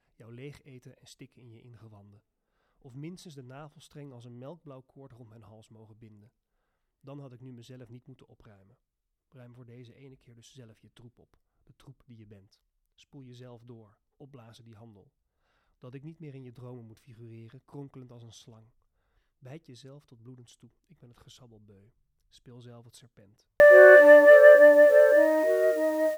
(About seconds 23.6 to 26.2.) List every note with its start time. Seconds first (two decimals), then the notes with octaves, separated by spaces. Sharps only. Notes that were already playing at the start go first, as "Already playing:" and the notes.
Already playing: D5
23.68 F#4 C5
23.97 D4
24.27 A4 C5
24.56 D4
24.86 A4 C5
25.15 D#4 D#5
25.44 F#4 A#4
25.74 D#4